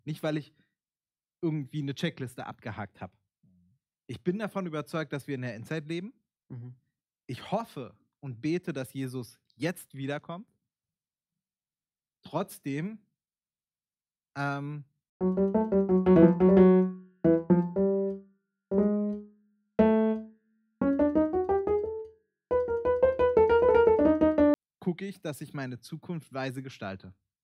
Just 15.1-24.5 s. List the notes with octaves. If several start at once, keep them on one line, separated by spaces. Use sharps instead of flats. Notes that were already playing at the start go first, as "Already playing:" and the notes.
F#3
G3
A3
G3
F#3
F#3
E3
F3
F#3
G3
F#3
E3
F3
G3
G3
G#3
A3
C#4
D4
D#4
F#4
G4
G#4
A4
B4
A#4
B4
C5
B4
A4
A#4
B4
A4
A#4
A4
D4
D#4
D#4
D4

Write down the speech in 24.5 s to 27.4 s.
gucke ich, dass ich meine Zukunft weise gestalte